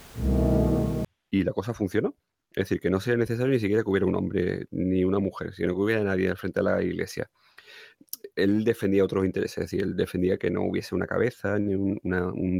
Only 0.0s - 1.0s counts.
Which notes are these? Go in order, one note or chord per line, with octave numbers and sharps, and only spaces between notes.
C2 B2 D#3 A3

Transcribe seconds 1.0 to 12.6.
y la cosa funcionó. Es decir, que no sería necesario ni siquiera que hubiera un hombre ni una mujer, sino que hubiera nadie al frente de la iglesia. Él defendía otros intereses, es decir, él defendía que no hubiese una cabeza ni un,